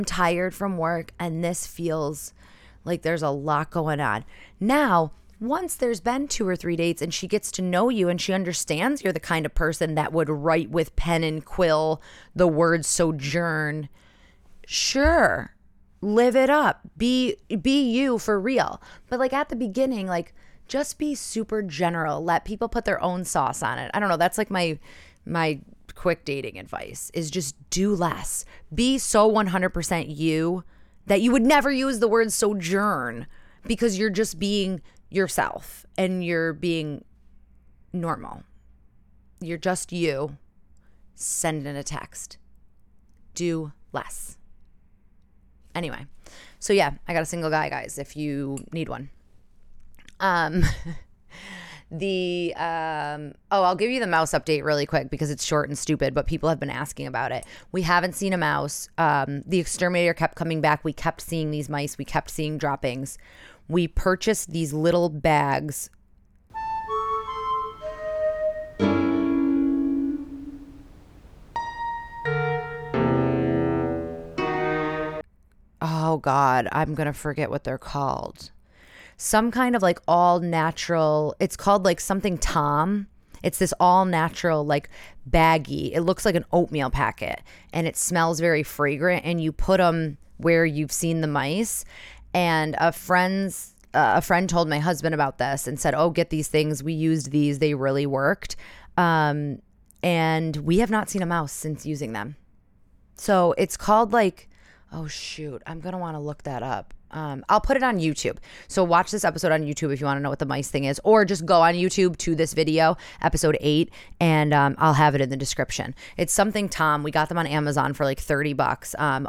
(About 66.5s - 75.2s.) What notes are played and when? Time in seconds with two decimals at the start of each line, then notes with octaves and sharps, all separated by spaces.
66.54 A5
66.88 A4 C#6
67.27 C6
67.82 D#5
68.79 C#4 D4 E4 A4 A#4
71.56 A#5
72.25 D3 A#4 A#6
72.94 E2 C3 E3 A#3 A4
74.38 D#3 D#4 F#4